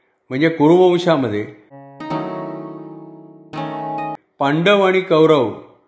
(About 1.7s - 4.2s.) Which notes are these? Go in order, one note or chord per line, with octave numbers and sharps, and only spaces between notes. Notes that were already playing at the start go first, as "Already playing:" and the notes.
Already playing: C#3
D#4
D#3 F#3 A3 C#4 E4
D#3 A3 C#4
D#5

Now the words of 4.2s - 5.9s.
पांडव आणि कौरव